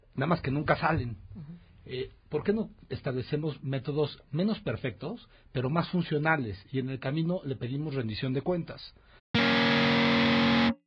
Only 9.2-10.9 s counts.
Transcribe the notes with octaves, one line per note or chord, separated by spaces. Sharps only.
A#3 C#4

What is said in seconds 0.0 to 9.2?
Nada más que nunca salen. eh, ¿Por qué no establecemos métodos menos perfectos, pero más funcionales? Y en el camino le pedimos rendición de cuentas.